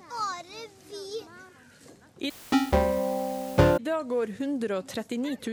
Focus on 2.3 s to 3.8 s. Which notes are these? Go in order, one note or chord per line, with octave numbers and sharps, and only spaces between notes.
C4 C#4
D2 G3 C4
A#1 G2 C#3 F3 D4 F4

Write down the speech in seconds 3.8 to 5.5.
dag går 139